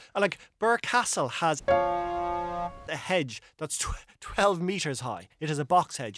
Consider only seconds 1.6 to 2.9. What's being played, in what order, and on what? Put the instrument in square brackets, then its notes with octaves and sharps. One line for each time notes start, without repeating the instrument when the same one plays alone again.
[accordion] F3 [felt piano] C#5 F5